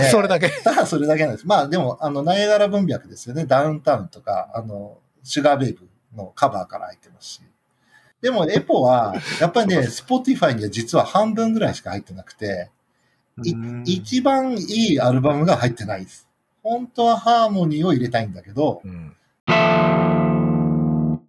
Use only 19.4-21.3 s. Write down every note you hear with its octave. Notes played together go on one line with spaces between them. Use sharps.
D#2 F3 A4 A#4 E5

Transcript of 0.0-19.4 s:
ね、 それだけ。ただそれだけなんです。まあでも、あの、ナイアガラ文脈ですよね。ダウンタウンとか、あの、シュガーベイブのカバーから入ってますし。でも、 EPO は、やっぱりね、 Spotify には実は半分ぐらいしか入ってなくて、一番いいアルバムが入ってないです。本当はハーモニーを入れたいんだけど、うん。